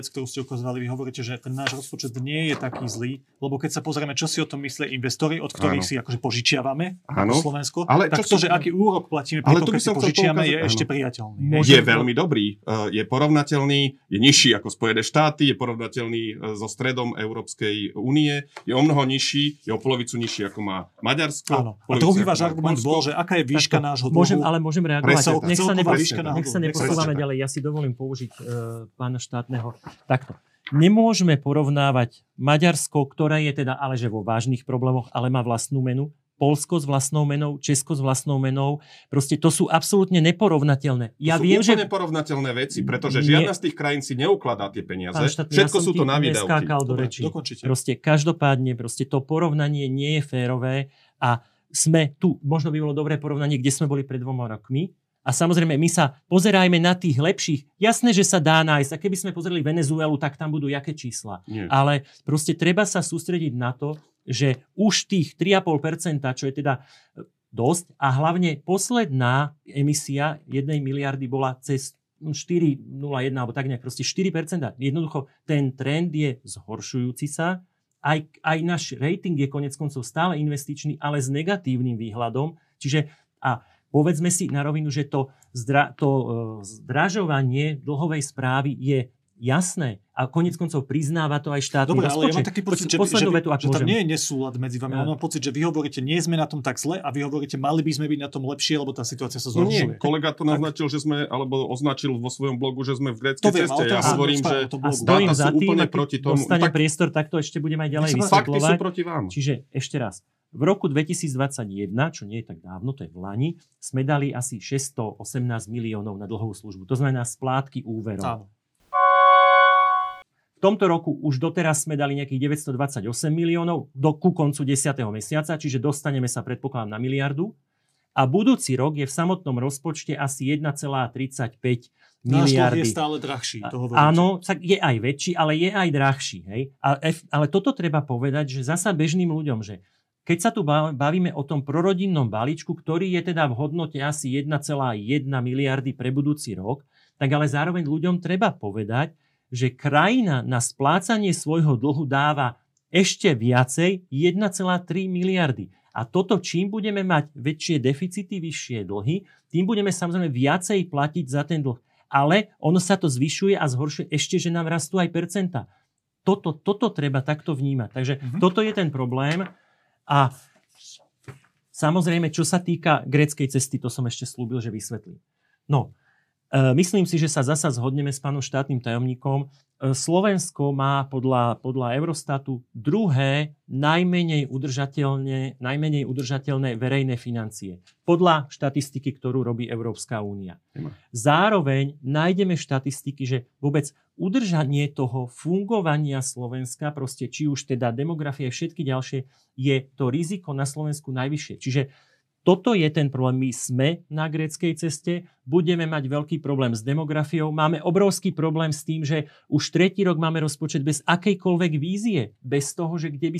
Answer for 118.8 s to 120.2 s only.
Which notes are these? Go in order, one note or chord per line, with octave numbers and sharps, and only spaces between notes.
C#5 F#5 C6 C#6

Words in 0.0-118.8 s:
ktorú ste ukazovali, vy hovoríte, že ten náš rozpočet nie je taký zlý, lebo keď sa pozrieme, čo si o tom myslia investori, od ktorých Áno. si akože požičiavame Áno. ako Slovensko, Ale tak čo to, si- že aký úrok platíme Ale tom, by keď si som požičiame, je poukázať- ešte áno. priateľný. Môže- hej? Je Môžem to- veľmi dobrý, eh, je porovnateľný, je nižší ako Spojené štáty, je porovnateľný eh, so stredom Európskej únie, je o mnoho nižší, je o polovicu nižší ako má Maďarsko. Áno. A druhý váš argument bol, že aká je výška Takto. nášho dlhu. Môžem, ale môžem reagovať. Presne. Nech sa, nepo, výška nech sa neposúvame ďalej. Ja si dovolím použiť uh, pána štátneho. Takto. Nemôžeme porovnávať Maďarsko, ktoré je teda ale že vo vážnych problémoch, ale má vlastnú menu, Polsko s vlastnou menou, Česko s vlastnou menou. Proste to sú absolútne neporovnateľné. Ja to sú viem, že... úplne porovnateľné veci, pretože Nie. žiadna z tých krajín si neukladá tie peniaze. Pán štátny, Všetko ja sú to na výdavky. do dokončite. Proste každopádne, proste to porovnanie nie je férové a sme tu, možno by bolo dobré porovnanie, kde sme boli pred dvoma rokmi. A samozrejme, my sa pozerajme na tých lepších. Jasné, že sa dá nájsť. A keby sme pozreli Venezuelu, tak tam budú jaké čísla. Nie. Ale proste treba sa sústrediť na to, že už tých 3,5%, čo je teda e, dosť, a hlavne posledná emisia 1 miliardy bola cez 4,01 alebo tak nejak, proste 4%. Jednoducho ten trend je zhoršujúci sa, aj, aj náš rating je konec koncov stále investičný, ale s negatívnym výhľadom. Čiže a povedzme si na rovinu, že to, zdra, to e, zdražovanie dlhovej správy je jasné a konec koncov priznáva to aj štátny Dobre, ale ja rozpočet. mám taký pocit, že, že, vetu, že tam môžem. nie je nesúlad medzi vami. Ja. Mám pocit, že vy hovoríte, nie sme na tom tak zle a vy hovoríte, mali by sme byť na tom lepšie, lebo tá situácia sa No zhoršuje. nie, kolega to naznačil, že sme, alebo označil vo svojom blogu, že sme v gréckej ceste. Ja hovorím, že dáta za sú tým, úplne proti tomu. dostane Tak- priestor, tak to ešte budem aj ďalej sa fakty sú vysvetľovať. proti vám. Čiže ešte raz. V roku 2021, čo nie je tak dávno, to je v Lani, sme dali asi 618 miliónov na dlhovú službu. To znamená splátky úverov. Áno.